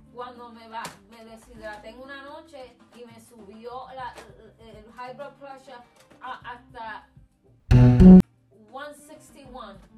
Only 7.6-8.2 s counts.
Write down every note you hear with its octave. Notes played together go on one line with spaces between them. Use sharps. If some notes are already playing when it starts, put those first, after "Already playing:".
B2
F#3